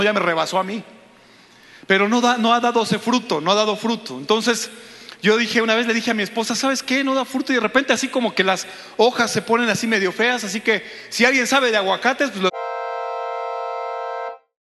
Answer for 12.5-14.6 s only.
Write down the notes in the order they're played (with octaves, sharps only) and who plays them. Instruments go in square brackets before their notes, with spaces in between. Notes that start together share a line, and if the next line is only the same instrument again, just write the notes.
[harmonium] A#4 C5 E5 F5 G5